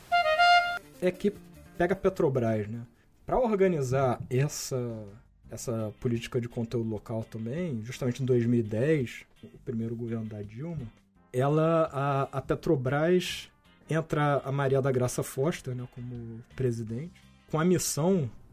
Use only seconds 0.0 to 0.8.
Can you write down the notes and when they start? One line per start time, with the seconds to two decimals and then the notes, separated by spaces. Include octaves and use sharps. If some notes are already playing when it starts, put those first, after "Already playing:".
0.12 F5
0.24 D#5
0.37 F5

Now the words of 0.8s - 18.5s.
é que pega Petrobras, né? Para organizar essa essa política de conteúdo local também, justamente em 2010, o primeiro governo da Dilma, ela a, a Petrobras entra a Maria da Graça Foster, né, como presidente, com a missão